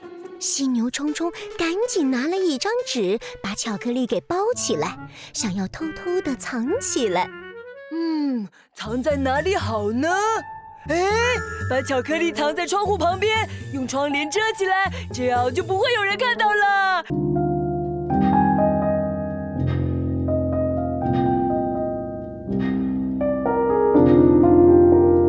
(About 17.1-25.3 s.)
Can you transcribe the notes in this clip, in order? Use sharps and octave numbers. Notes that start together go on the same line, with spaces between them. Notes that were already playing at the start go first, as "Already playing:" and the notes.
Already playing: D2 C3 G3 D#4 F4
F5
F2 D#3 G3 G5
G#5
D#5
D#5
F1 F2 C3
D#5
D#5
F5
C2 A#2 F3 G5
G5
D#5
D#5
C2 C3 G3
D5
A#4
G#4
F1 F2 D3 F3 D4
D#4
F4
G4
A#4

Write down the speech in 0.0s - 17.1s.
犀牛冲冲赶紧拿了一张纸，把巧克力给包起来，想要偷偷的藏起来。嗯，藏在哪里好呢？哎，把巧克力藏在窗户旁边，用窗帘遮起来，这样就不会有人看到了。